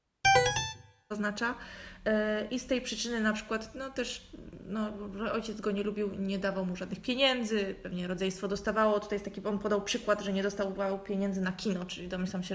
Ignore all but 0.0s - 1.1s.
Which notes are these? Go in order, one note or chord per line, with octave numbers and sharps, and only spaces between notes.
G5
B4
G#5
A5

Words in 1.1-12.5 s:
oznacza. I z tej przyczyny na przykład, no też, no, ojciec go nie lubił, nie dawał mu żadnych pieniędzy, pewnie rodzeństwo dostawało. Tutaj jest taki, on podał przykład, że nie dostał pieniędzy na kino, czyli domyślam się,